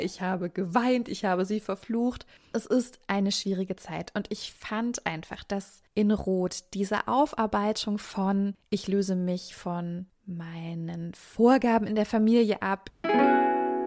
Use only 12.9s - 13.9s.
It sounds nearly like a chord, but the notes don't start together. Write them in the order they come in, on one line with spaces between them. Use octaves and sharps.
E4 G#4 B3 C#4 F#4